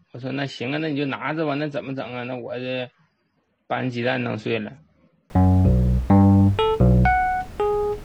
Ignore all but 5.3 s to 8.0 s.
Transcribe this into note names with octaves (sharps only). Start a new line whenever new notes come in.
F#2
B1
G2
A4
B1
F#5
G#4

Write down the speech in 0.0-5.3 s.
我说那行啊，那你就拿着吧。那怎么整啊？那我这把你鸡蛋弄碎了。